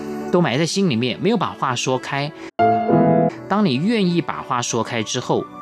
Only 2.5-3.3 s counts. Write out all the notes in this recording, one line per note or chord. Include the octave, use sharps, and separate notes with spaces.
A2 F5
E3 G#3 B3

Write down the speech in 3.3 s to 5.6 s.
当你愿意把话说开之后，